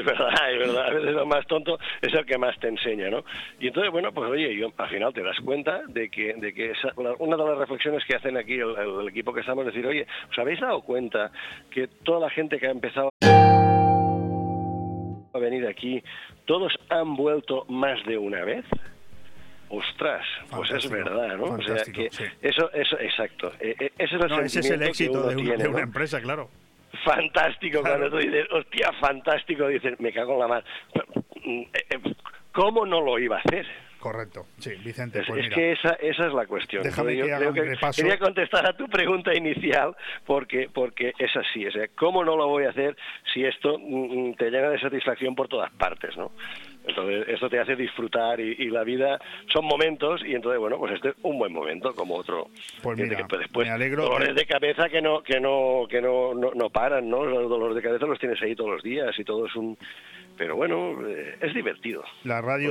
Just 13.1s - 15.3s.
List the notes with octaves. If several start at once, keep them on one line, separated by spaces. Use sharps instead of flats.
F2 G#2 G4 A#4 G5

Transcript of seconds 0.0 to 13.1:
verdad, es verdad, a veces el más tonto es el que más te enseña, ¿no? Y entonces, bueno, pues oye, yo, al final te das cuenta de que, de que esa- una de las reflexiones que hacen aquí el- el equipo que estamos es decir, oye, ¿os habéis dado cuenta que toda la gente que ha empezado